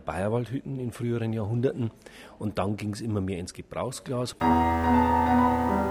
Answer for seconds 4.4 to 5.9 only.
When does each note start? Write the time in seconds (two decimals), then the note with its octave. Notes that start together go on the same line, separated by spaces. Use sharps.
4.41 E2 A#5
4.84 B3 A#5
4.94 A5
5.02 A#5
5.26 B3 A#5
5.38 B5
5.49 A#5
5.69 G3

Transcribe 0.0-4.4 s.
Bayerwaldhütten in früheren Jahrhunderten. Und dann ging es immer mehr ins Gebrauchsglas.